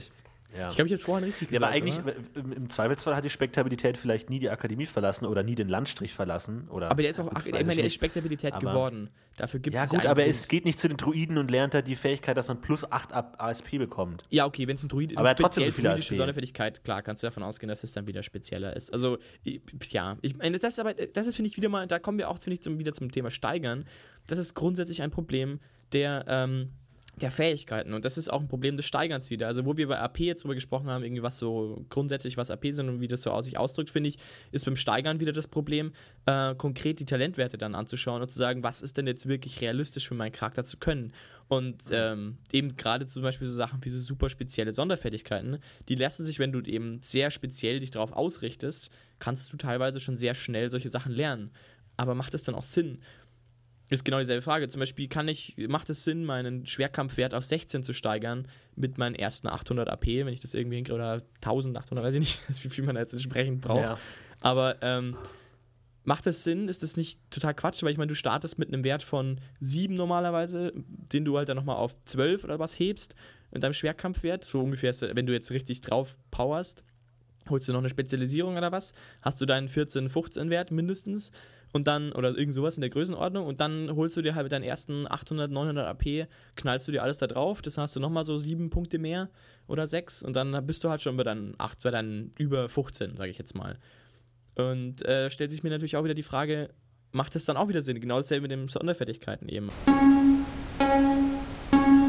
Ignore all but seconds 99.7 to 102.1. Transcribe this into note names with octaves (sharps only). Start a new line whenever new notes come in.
C#4
C#4
C#4